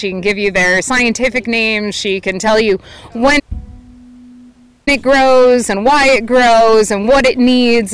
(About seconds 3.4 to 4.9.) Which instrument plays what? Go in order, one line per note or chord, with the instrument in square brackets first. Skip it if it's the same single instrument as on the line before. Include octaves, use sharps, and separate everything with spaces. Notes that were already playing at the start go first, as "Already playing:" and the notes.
[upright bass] B3